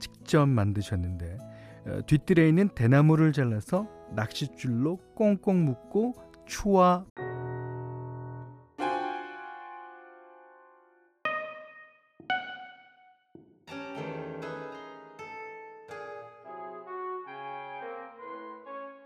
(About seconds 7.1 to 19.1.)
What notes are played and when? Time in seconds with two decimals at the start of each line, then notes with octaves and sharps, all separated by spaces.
7.17 E1 F#4 A#6
8.78 D4 F4 F#4 C5 G5 G#5
11.25 D#5
12.30 F#5
13.67 C#4 G4 A5 A#5
13.95 E2 D#3 A3 G5
14.42 D#4 G#4 B4 E5
14.72 A#5 C6
15.19 A4
15.88 A#2 G#4
16.45 C3 F#3 E4 G#4
16.86 F#4
17.25 C#3 G5 G#5
17.81 A#3 C4
18.18 A2 B4 C6
18.65 C#4 C#5